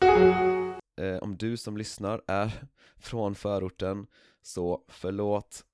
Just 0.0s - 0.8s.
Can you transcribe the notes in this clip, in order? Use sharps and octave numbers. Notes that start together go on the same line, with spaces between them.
F#4
G#4
F#3
F#4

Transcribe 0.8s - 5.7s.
eh, om du som lyssnar är från förorten så förlåt